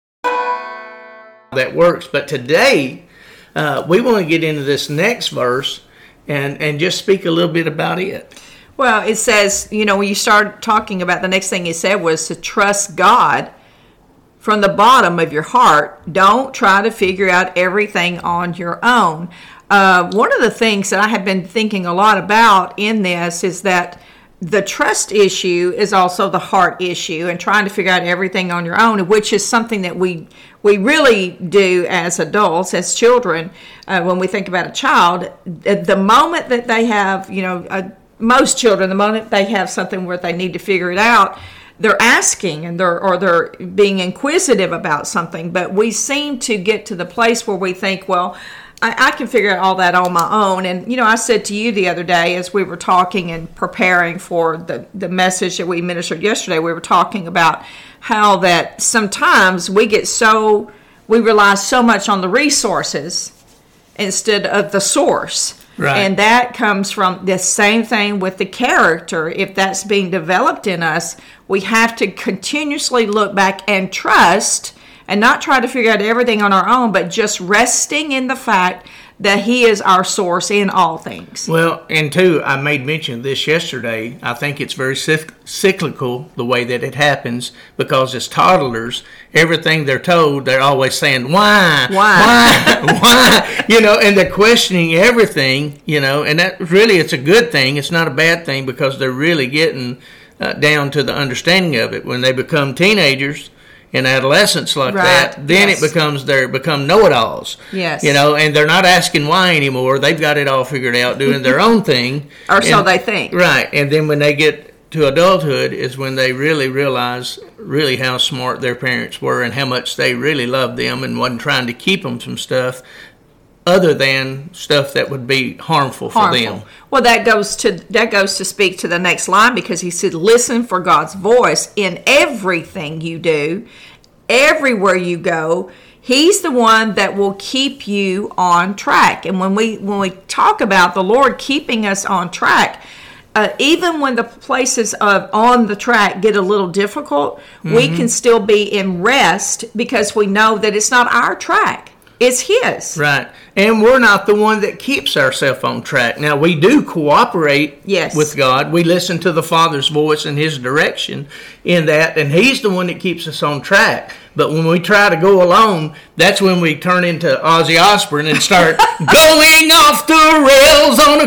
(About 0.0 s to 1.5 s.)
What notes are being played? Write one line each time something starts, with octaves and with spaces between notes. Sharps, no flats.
B2 A3 B4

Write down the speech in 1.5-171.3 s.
that works. But today, uh, we want to get into this next verse and, and just speak a little bit about it. Well, it says, you know, when you start talking about the next thing he said was to trust God from the bottom of your heart. Don't try to figure out everything on your own. Uh, one of the things that I have been thinking a lot about in this is that the trust issue is also the heart issue and trying to figure out everything on your own which is something that we we really do as adults as children uh, when we think about a child the the moment that they have you know a, most children the moment they have something where they need to figure it out they're asking and they're or they're being inquisitive about something. But we seem to get to the place where we think well I, I can figure out all that on my own. And you know i said to you the other day as we were talking and preparing for the, the message that we ministered yesterday we were talking about how that sometimes we get so we rely so much on the resources instead of the source Right. and that comes from the same thing with the character. If that's being developed in us, we have to continuously look back and trust and not try to figure out everything on our own, but just resting in the fact that He is our source in all things. Well, and two, I made mention of this yesterday. I think it's very cyclical the way that it happens because as toddlers, everything they're told, they're always saying, "Why? Why? Why? Why?" You know, and they're questioning everything. You know, and that really it's a good thing. It's not a bad thing because they're really getting uh, down to the understanding of it when they become teenagers. In adolescence like Right, that, then yes. it becomes they become know-it-alls. Yes. you know, and they're not asking why anymore. They've got it all figured out, doing their own thing. Or so they think. Right, and then when they get to adulthood, is when they really realize really how smart their parents were and how much they really loved them and wasn't trying to keep them from stuff other than stuff that would be harmful, for them. Well, that goes to that goes to speak to the next line because he said, "Listen for God's voice in everything you do, everywhere you go." He's the one that will keep you on track. And when we when we talk about the Lord keeping us on track, uh, even when the places of on the track get a little difficult, we can still be in rest because we know that it's not our track; it's His. Right. And we're not the one that keeps ourselves on track. Now we do cooperate Yes. with God. We listen to the Father's voice and His direction in that, and He's the one that keeps us on track. But when we try to go alone, that's when we turn into Ozzy Osbourne and start going off the rails on